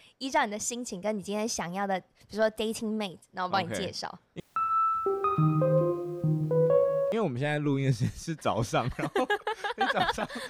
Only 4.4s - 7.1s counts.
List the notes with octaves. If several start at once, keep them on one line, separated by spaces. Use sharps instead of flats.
E6
G4
D#6
D#3
C5
F4
D#3
B4
C#5